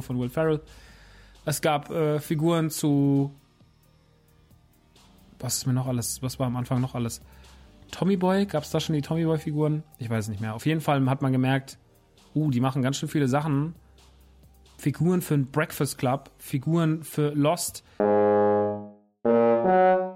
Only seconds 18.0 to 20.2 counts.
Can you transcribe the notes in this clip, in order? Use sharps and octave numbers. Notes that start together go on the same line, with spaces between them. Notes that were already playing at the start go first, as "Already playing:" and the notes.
Already playing: G#2
A#2
F#3